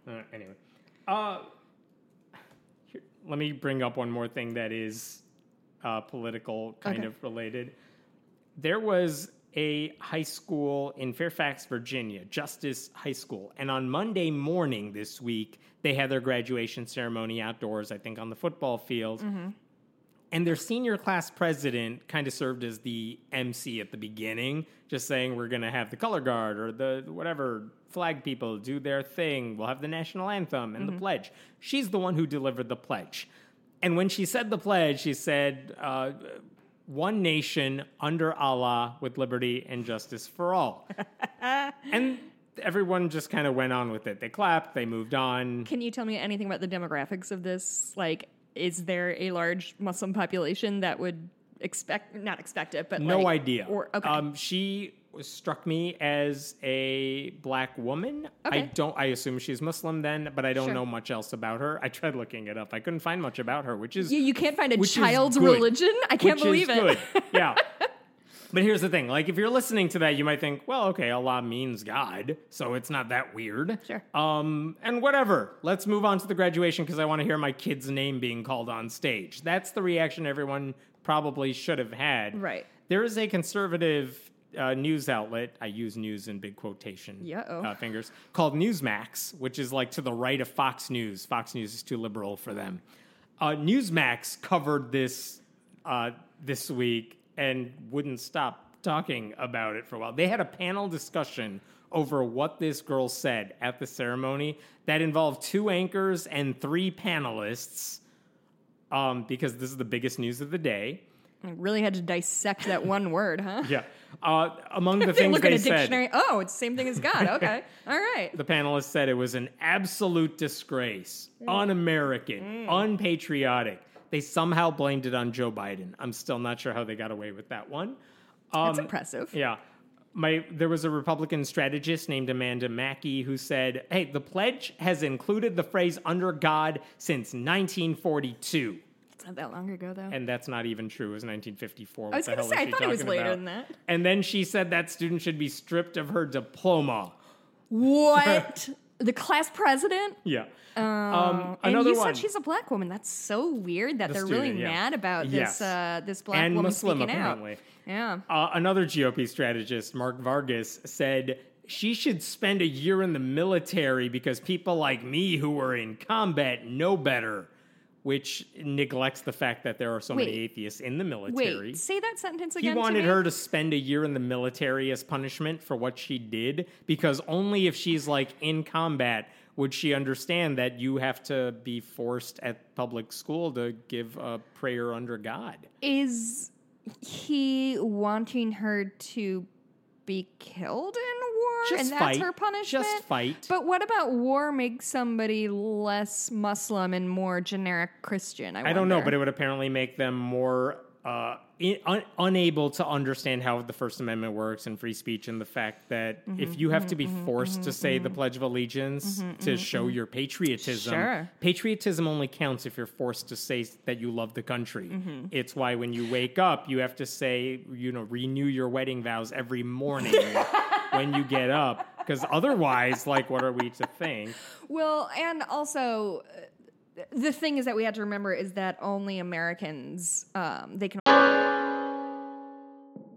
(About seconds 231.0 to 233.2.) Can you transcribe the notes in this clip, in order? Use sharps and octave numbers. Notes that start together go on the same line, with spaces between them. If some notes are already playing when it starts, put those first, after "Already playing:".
C#4 G#4 B4 C5 D5